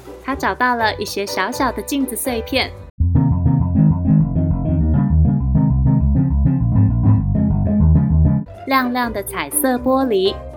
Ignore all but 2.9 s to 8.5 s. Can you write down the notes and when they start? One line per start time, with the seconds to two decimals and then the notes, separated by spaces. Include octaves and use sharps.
3.00 F2
3.15 C3 D#3 A#3
3.30 F2
3.45 C3 D#3 A#3
3.60 F2
3.75 D#3 G#3 C4
3.90 F2
4.05 D#3 G#3 C4
4.20 F1
4.35 F2 D#3
4.50 F1
4.65 F2 D#3
4.80 D#2
4.95 C#3 G3 A#3
5.10 D#2
5.25 C#3 G3 A#3
5.40 C2
5.55 C3 D#3 G#3
5.70 C2
5.85 C3 D#3 G#3
6.00 C#2
6.15 C#3 F3 C4
6.30 C#2
6.45 C#3 F3 C4
6.60 A#1
6.75 G#2 F3 C4
6.90 A#1
7.05 G#2 F3 C4
7.19 G1
7.35 F2 C#3 G#3
7.50 G1
7.65 F2 C#3 G#3
7.79 D#2
7.95 C#3 F3 G#3
8.10 D#2
8.25 C#3 F3 G#3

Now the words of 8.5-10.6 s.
亮亮的彩色玻璃，